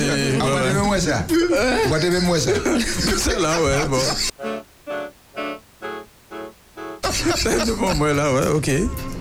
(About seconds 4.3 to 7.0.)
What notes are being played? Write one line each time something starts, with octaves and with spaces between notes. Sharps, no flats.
C#3 F#3 A3 D4
C#3 F#3 A3 D4
C#3 F#3 A3 D4
A2 F#3 A3 E4 G#4
A2 F#3 A3 E4 G#4
A2 F#3 A3 E4 G#4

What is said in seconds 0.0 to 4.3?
Ouais, moi, ouais. moi ça. Moi, t'aimais moi ça. C'est là, ouais, bon.